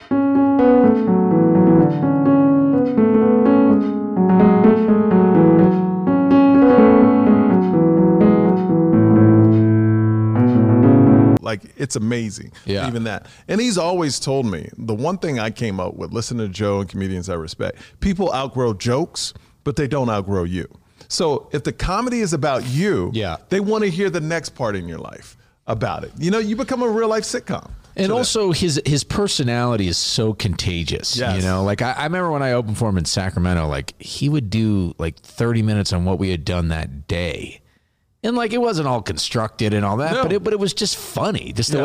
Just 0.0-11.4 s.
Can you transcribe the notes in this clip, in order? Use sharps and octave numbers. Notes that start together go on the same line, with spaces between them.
C#4
C#4
B3
A3
F#3
E3
F#3
E3
D3
C#4
C#4
B3
A3
A3
B3
C#4
G#3
F#3
F#3
G#3
A3
G#3
F#3
E3
F#3
C#4
C#4
C#4
B3
C#4
A3
A3
G#3
F#3
E3
F#3
G#3
F#3
E3
A2
G#2
A2
B2
A2
B2
C#3
A2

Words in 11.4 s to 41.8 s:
Like it's amazing. Yeah. Even that. And he's always told me the one thing I came up with, listen to Jo and comedians I respect, people outgrow jokes, but they don't outgrow you. So if the comedy is about you, Yeah. they want to hear the next part in your life about it. You know, you become a real life sitcom. And also his his personality is so contagious. Yes. You know, like I, I remember when I opened for him in Sacramento, like he would do like 30 minutes on what we had done that day. And like it wasn't all constructed and all that, No. but it but it was just funny, just the Yeah.